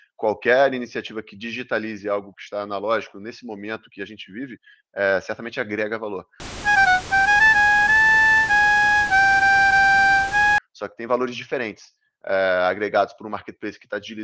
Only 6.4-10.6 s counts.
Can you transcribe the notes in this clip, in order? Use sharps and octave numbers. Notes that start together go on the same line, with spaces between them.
G#5
G5
F#5
G5
G#5
A5
G#5
A5
G#5
G5
G5
G5
G#5